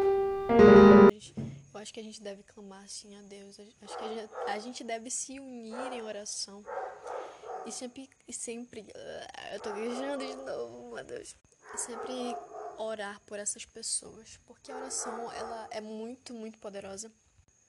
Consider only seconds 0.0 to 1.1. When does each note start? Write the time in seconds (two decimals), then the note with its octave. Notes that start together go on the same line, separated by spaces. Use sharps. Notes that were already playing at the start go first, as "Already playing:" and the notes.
Already playing: G4
0.49 A#3
0.59 G#3
0.67 G3
0.76 G#3
0.91 G3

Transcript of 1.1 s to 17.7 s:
Gente, eu acho que a gente deve clamar assim a Deus. Acho que a gente, a gente deve se unir em oração. E sempre, sempre, eu tô viajando de novo, meu Deus. E sempre orar por essas pessoas, porque a oração ela é muito, muito poderosa.